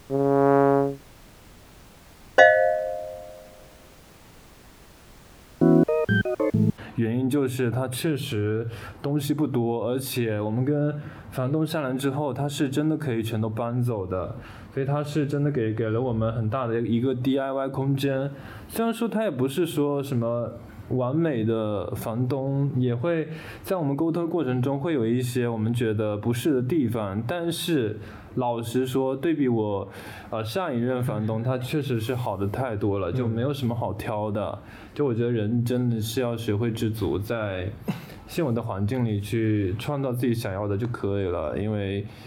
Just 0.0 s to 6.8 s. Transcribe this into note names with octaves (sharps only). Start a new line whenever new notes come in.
C#3
C5 D#5 F5
E3 B3 C#4 E4 F#4
A#4 D#5
A2 F#3 G#3 G6
F#4 D#5
D#4 A4 C5 C#5
A2 E3 G#3 A3